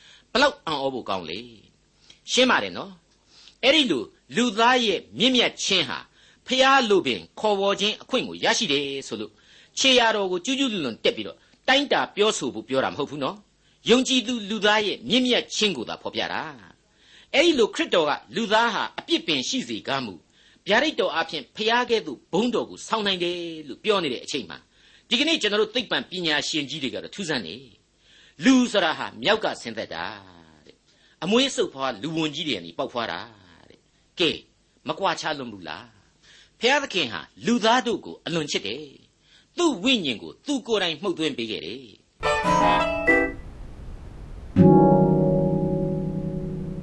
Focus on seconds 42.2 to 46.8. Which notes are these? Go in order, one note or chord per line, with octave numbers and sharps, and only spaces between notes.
A4 B4 D5 F#5 C#6 D7
G#2 D3 F3 D#4 B5
G#2 B2 A#3 D4 D#5 G#5
E5
C#4 E4 G4 B4 B6
D#3 E3 F#3 G3 C#4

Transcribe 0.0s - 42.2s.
ဘလောက်အံ့ဩဖို့ကောင်းလေရှင်းပါတယ်နော်အဲ့ဒီလိုလူသားရဲ့မြင့်မြတ်ခြင်းဟာဖျားလိုပင်ခေါ်ဝေါ်ခြင်းအခွင့်ကိုရရှိတယ်ဆိုလို့ခြေရတော်ကိုကျူးကျူးလွန်လွန်တက်ပြီးတော့တိုင်းတာပြောဆိုဖို့ပြောတာမဟုတ်ဘူးနော်ယုံကြည်သူလူသားရဲ့မြင့်မြတ်ခြင်းကိုသာဖော်ပြတာအဲ့ဒီလိုခရစ်တော်ကလူသားဟာအပြစ်ပင်ရှိစေကားမူဗျာဒိတ်တော်အဖြစ်ဖျားကဲ့သို့ဘုန်းတော်ကိုဆောင်းနိုင်တယ်လို့ပြောနေတဲ့အချိန်မှာဒီကနေ့ကျွန်တော်တို့သိပ္ပံပညာရှင်ကြီးတွေကတော့ထူးဆန်းနေလူဆိုတာဟာမြောက်ကဆင်းသက်တာတဲ့အမွေးစုပ်ဖွားလူဝန်ကြီးတွေကနေပေါက်ဖွားတာတဲ့ကဲမကွာချလွန်ဘူးလားဖျားသခင်ဟာလူသားတို့ကိုအလွန်ချစ်တယ်သူ့ဝိညာဉ်ကိုသူ့ကိုယ်တိုင်မှုတ်သွင်းပေးခဲ့တယ်